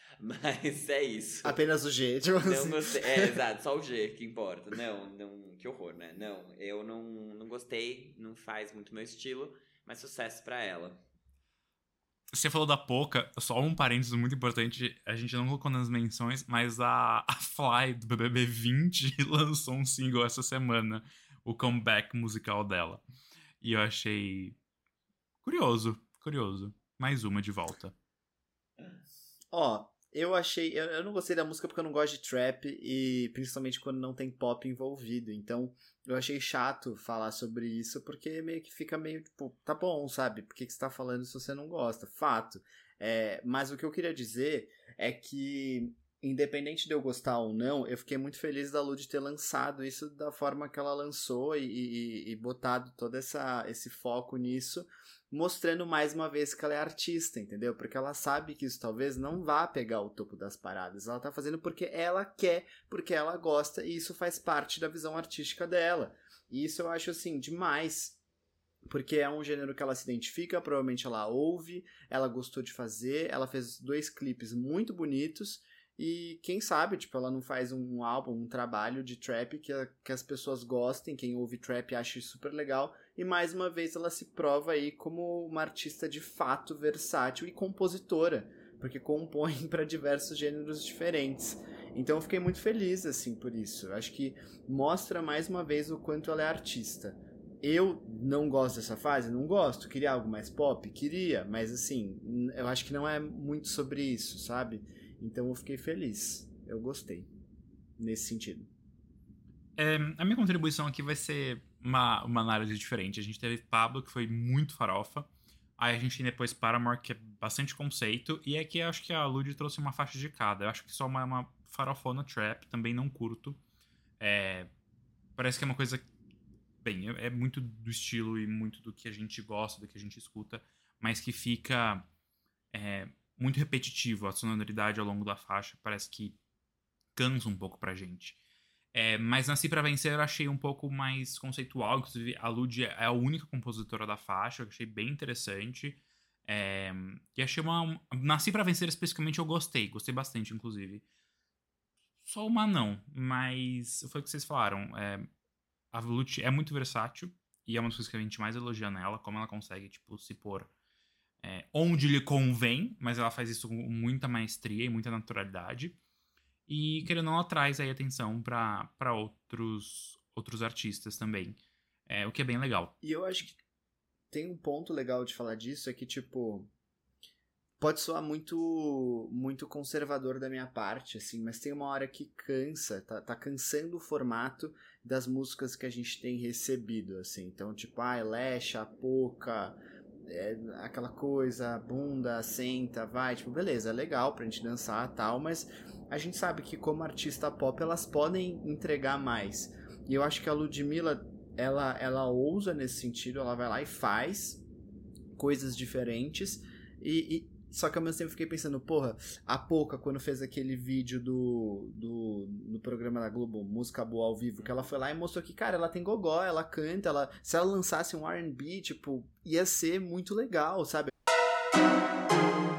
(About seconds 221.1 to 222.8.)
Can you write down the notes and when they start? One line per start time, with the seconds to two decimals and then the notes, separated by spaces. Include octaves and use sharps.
221.27 B4 E5 F5 A#5
221.72 F#3 C4 D#4 E4 E5 F#5
222.29 D#3 F3 G#4 C6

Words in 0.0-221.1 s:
Mas é isso. Apenas o G, tipo não assim. Gostei. É, exato, só o G que importa. Não, não, que horror, né? Não, eu não, não gostei, não faz muito meu estilo, mas sucesso para ela. Você falou da Poca, só um parênteses muito importante, a gente não colocou nas menções, mas a, a Fly do BBB 20 lançou um single essa semana, o comeback musical dela. E eu achei curioso, curioso. Mais uma de volta. Ó, eu achei. Eu, eu, não gostei da música porque eu não gosto de trap e principalmente quando não tem pop envolvido. Então eu achei chato falar sobre isso porque meio que fica meio tipo, tá bom, sabe? Por que, que você tá falando se você não gosta? Fato. É, mas o que eu queria dizer é que independente de eu gostar ou não, eu fiquei muito feliz da Lud ter lançado isso da forma que ela lançou e, e, e botado todo essa, esse foco nisso, mostrando mais uma vez que ela é artista, entendeu? Porque ela sabe que isso talvez não vá pegar o topo das paradas. Ela tá fazendo porque ela quer, porque ela gosta, e isso faz parte da visão artística dela. E isso eu acho assim demais porque é um gênero que ela se identifica, provavelmente ela ouve, ela gostou de fazer, ela fez dois clipes muito bonitos e quem sabe, tipo, ela não faz um álbum, um trabalho de trap que, que as pessoas gostem, quem ouve trap acha super legal. E mais uma vez ela se prova aí como uma artista de fato versátil e compositora, porque compõe para diversos gêneros diferentes. Então eu fiquei muito feliz, assim, por isso. Eu acho que mostra mais uma vez o quanto ela é artista. Eu não gosto dessa fase? Não gosto. Queria algo mais pop? Queria, mas assim, eu acho que não é muito sobre isso, sabe? Então eu fiquei feliz. Eu gostei. Nesse sentido. É, a minha contribuição aqui vai ser uma, uma análise diferente. A gente teve Pablo, que foi muito farofa. Aí a gente tem depois Paramore, que é bastante conceito. E aqui eu acho que a Lud trouxe uma faixa de cada. Eu acho que só uma, uma farofona trap, também não curto. É, parece que é uma coisa. Bem, é, é muito do estilo e muito do que a gente gosta, do que a gente escuta, mas que fica é, muito repetitivo a sonoridade ao longo da faixa. Parece que cansa um pouco pra gente. É, mas Nasci para Vencer eu achei um pouco mais conceitual. Inclusive, a Lud é a única compositora da faixa, eu achei bem interessante. É, e achei uma. Nasci para Vencer especificamente eu gostei, gostei bastante, inclusive. Só uma não, mas foi o que vocês falaram. É, a Lute é muito versátil e é uma das coisas que a gente mais elogia nela, como ela consegue, tipo, se pôr é, onde lhe convém, mas ela faz isso com muita maestria e muita naturalidade. E querendo ou não, traz aí atenção para outros, outros artistas também. É, o que é bem legal. E eu acho que tem um ponto legal de falar disso, é que, tipo, pode soar muito muito conservador da minha parte, assim, mas tem uma hora que cansa, tá, tá cansando o formato das músicas que a gente tem recebido, assim. Então, tipo, ah, Lash, a Poca, é, aquela coisa, bunda, senta, vai, tipo, beleza, é legal pra gente dançar tal, mas a gente sabe que como artista pop elas podem entregar mais. E eu acho que a Ludmilla, ela, ela ousa nesse sentido, ela vai lá e faz coisas diferentes e, só que ao mesmo tempo fiquei pensando, porra, a Pouca, quando fez aquele vídeo do, do, do programa da Globo, Música Boa ao Vivo, que ela foi lá e mostrou que, cara, ela tem gogó, ela canta, ela, se ela lançasse um RB, tipo, ia ser muito legal, sabe?